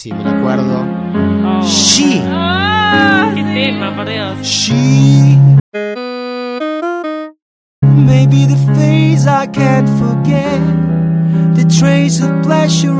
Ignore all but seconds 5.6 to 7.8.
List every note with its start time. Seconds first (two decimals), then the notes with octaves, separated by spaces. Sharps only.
5.74 G#3
5.96 B3
6.60 D#4
6.82 F4
7.04 D#4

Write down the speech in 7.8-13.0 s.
may be the face I can't forget, the trace of pleasure